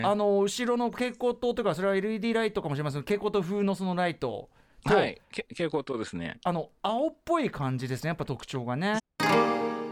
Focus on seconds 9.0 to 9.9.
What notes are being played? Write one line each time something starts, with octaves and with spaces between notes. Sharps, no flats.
G3 A#3 D#4 F4 G#4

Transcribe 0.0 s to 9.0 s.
あの後ろの蛍光灯というか、それは LED ライトかもしれませんけど、蛍光灯風のそのライトと、はい。け蛍光灯ですね。あの青っぽい感じですね、やっぱ特徴がね。